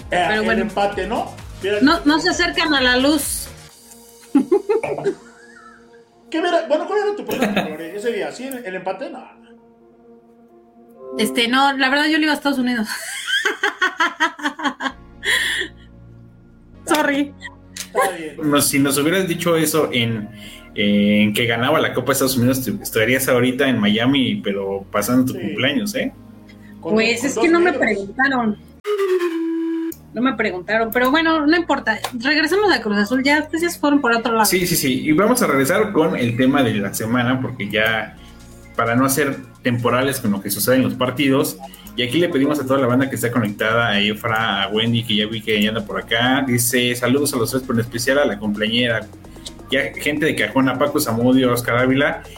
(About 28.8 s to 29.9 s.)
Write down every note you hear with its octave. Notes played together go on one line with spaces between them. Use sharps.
G#4
G4
F#4
F4
E4